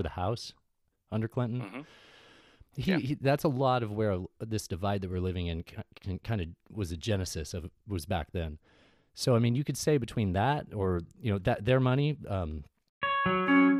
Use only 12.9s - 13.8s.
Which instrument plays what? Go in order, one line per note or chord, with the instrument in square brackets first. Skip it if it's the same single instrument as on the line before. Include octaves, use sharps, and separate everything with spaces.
[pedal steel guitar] C#5
F#3
[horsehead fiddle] C#4 [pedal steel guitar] C#5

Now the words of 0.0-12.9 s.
the House under Clinton? Mhm. He, Yeah. he that's a lot of where this divide that we're living in kind of was a genesis of was back then. So I mean, you could say between that or you know that their money, um,